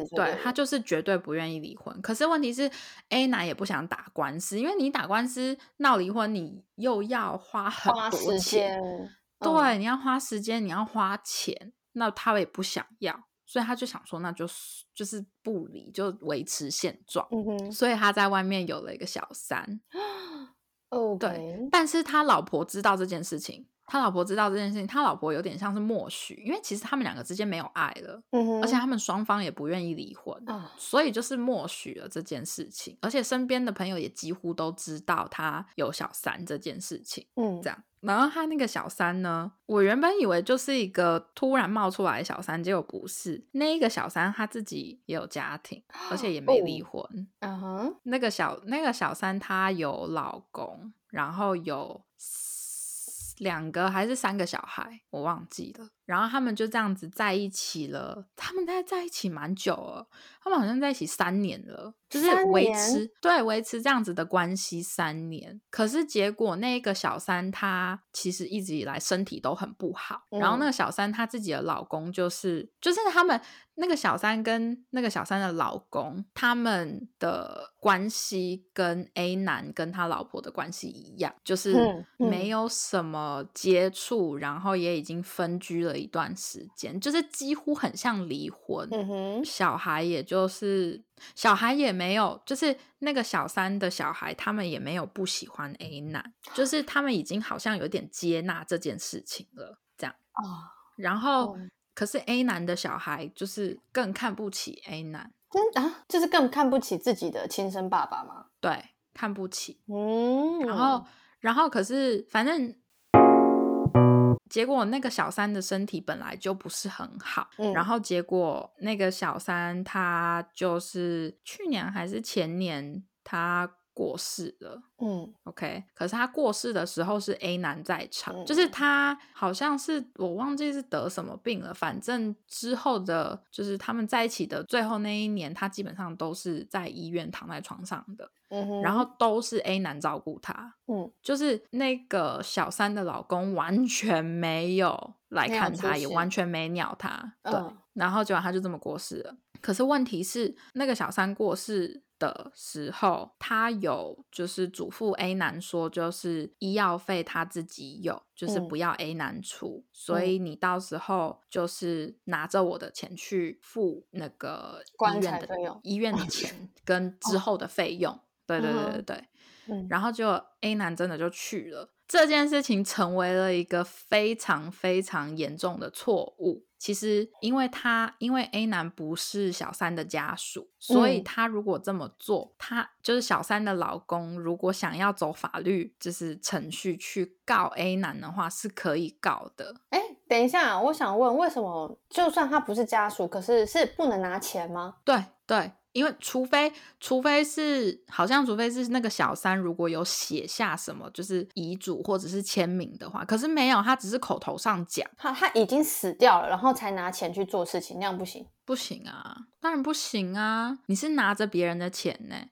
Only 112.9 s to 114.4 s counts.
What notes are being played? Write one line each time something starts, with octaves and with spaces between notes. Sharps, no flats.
A#3 C#4 F4 F#4 G#4 D#5
B2 D5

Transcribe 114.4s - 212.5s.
结果那个小三的身体本来就不是很好，然后结果那个小三他就是去年还是前年，她过世了，嗯，OK，可是他过世的时候是 A 男在场，就是他好像是我忘记是得什么病了，反正之后的，就是他们在一起的最后那一年，他基本上都是在医院躺在床上的，嗯然后都是 A 男照顾他，嗯，就是那个小三的老公完全没有来看他，也完全没鸟他，对，然后结果他就这么过世了。可是问题是，那个小三过世的时候，他有就是嘱咐 A 男说，就是医药费他自己有，就是不要 A 男出，所以你到时候就是拿着我的钱去付那个 医院的医院的钱跟之后的费用。对对对对对，然后就 A 男真的就去了，这件事情成为了一个非常非常严重的错误。其实，因为他因为 A 男不是小三的家属，所以他如果这么做，他就是小三的老公，如果想要走法律就是程序去告 A 男的话，是可以告的。哎，等一下，我想问，为什么就算他不是家属，可是是不能拿钱吗？对对。因为除非，除非是好像，除非是那个小三如果有写下什么，就是遗嘱或者是签名的话，可是没有，他只是口头上讲，他他已经死掉了，然后才拿钱去做事情，那样不行，不行啊，当然不行啊，你是拿着别人的钱呢，